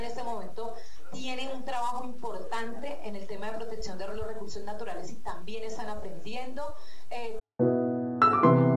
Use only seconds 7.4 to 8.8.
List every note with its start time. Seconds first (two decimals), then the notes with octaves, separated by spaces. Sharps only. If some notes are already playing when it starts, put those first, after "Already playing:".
7.59 B2 B3 E4
8.22 E6
8.33 D6
8.43 C3 E3 B3 E4 C6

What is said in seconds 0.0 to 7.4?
este momento tiene un trabajo importante en el tema de protección de los recursos naturales y también están aprendiendo, eh,